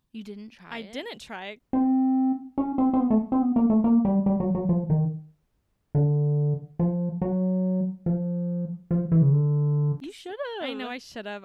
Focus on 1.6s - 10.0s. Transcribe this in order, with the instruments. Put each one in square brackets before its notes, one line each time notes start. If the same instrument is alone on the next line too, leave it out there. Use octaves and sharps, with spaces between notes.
[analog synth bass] C4
C#4
C4
C4
B3
A3
C4
B3
A#3
A3
A#3
G3
G3
F#3
F#3
F3
D#3
D3
F3
F#3
F3
F3
E3
C#3
D3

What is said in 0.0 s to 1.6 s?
you didn't try I it? didn't try it.